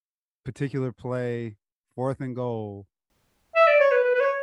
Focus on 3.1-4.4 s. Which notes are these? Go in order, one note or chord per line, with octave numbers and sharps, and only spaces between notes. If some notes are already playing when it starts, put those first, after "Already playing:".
E5
D5
C#5
B4
B4
B4
C#5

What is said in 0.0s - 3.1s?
particular play, fourth and goal.